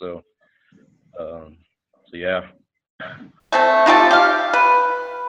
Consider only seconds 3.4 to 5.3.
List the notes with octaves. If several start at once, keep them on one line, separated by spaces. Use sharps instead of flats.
A3 C4 A4
D#4 F4 G4 A4
G4 F5
B4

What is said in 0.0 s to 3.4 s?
So, um, so yeah.